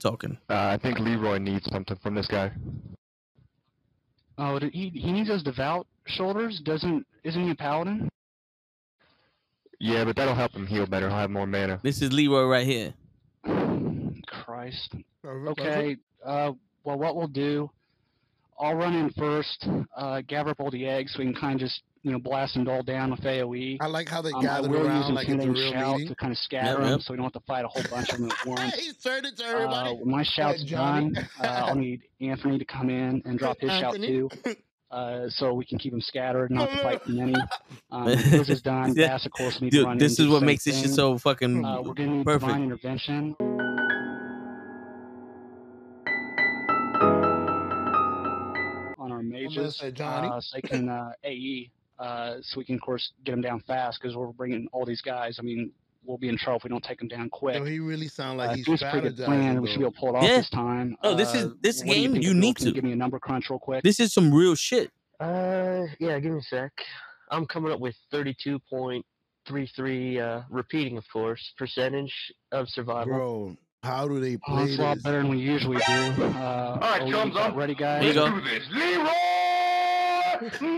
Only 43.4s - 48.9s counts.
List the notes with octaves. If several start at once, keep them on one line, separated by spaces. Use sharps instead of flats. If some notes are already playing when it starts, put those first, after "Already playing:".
Already playing: B2 G#3
F#6
F#6
G#6
B6
B6
E6
E6
F#2 E3 G#3 D#6
E6
E6
E6
E6
D#6
E6
B6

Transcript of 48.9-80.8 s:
on our mages, uh, so they can uh, AE, uh, so we can, of course, get them down fast because we're bringing all these guys. I mean, we'll be in trouble if we don't take them down quick. Yo, he really sound Uh, like he's it's a pretty good plan. We should be able to pull it off Yeah. this time. Oh, this is- Uh, this what do you game, think, you need to. give me a number crunch real quick. This is some real shit. Uh, yeah, give me a sec. I'm coming up with 32.33, uh, repeating, of course, percentage of survival. Bro, how do they Oh, play that's a lot better than we usually do. Uh, right, are we chums, about up. ready, guys? There you go. do this. Leroy! Go